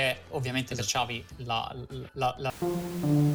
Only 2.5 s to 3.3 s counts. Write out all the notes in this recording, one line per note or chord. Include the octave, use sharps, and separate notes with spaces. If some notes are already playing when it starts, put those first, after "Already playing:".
F3
D3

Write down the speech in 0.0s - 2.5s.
è ovviamente per esatto. Xavi la, la, la,